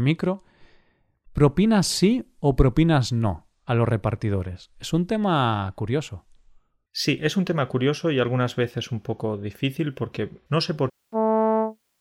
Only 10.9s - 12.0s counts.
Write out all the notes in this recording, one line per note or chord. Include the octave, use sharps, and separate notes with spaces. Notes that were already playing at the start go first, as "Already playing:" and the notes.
A3